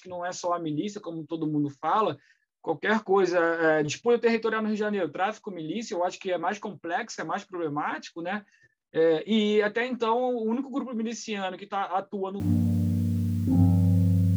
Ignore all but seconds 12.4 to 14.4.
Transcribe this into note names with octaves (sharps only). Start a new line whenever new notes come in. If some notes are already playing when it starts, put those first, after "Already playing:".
Already playing: G2 F3 A#3 D4
G2 F3 C4